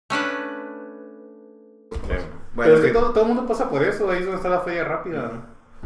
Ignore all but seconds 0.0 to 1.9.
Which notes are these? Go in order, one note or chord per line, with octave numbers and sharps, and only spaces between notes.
A3 C#4 D4 B4